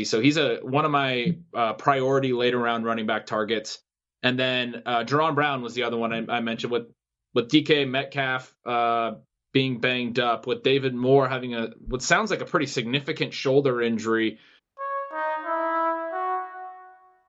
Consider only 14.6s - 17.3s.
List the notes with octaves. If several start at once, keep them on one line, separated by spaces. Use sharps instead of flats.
C#5
D#4
E4
F#4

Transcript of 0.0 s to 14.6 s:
So he's a one of my uh, priority later round running back targets. And then uh, Jaron Brown was the other one I, I mentioned with with DK Metcalf uh, being banged up, with David Moore having a what sounds like a pretty significant shoulder injury.